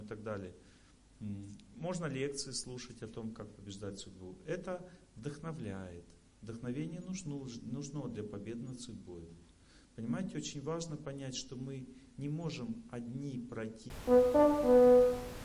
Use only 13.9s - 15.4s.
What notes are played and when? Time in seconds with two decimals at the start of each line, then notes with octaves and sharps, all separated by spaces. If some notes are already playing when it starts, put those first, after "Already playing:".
14.07 B3
14.35 D4
14.64 B3